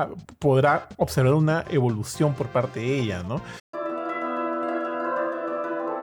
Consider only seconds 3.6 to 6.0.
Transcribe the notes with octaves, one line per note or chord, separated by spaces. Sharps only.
E4 D5
B3 E5
F5
E4 E5
B3
E4
B3
F5
E4 E5
B3 F5
E4 C5
B3 D5
E4 E5
B3 D5
E4 B4
C4
A4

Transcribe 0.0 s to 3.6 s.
podrá observar una evolución por parte de ella, ¿no?